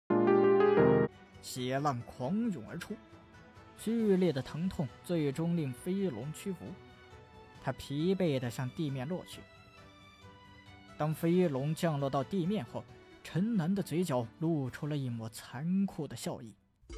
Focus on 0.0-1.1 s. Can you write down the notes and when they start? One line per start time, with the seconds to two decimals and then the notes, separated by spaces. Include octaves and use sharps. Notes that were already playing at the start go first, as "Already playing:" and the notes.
0.10 A#2 G#3 D4 F4
0.27 G4
0.44 G4
0.60 G#4
0.77 F2 C3 D#3 G#3 C4 A#4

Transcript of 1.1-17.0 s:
血浪狂涌而出，剧烈的疼痛最终令飞龙屈服，他疲惫地向地面落去。当飞龙降落到地面后，陈楠的嘴角露出了一抹残酷的笑意。